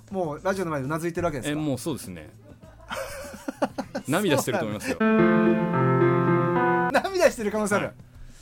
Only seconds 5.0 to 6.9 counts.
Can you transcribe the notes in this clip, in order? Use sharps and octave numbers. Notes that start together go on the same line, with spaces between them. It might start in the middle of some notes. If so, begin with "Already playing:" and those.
Already playing: A3
F3
F3
C3
F3
F3
B3